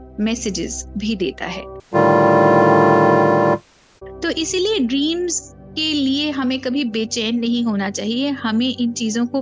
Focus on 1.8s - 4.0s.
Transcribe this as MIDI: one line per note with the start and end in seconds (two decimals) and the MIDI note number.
1.94 3.54 45
1.94 3.54 50
1.94 3.54 51
1.94 3.54 55
1.94 3.54 65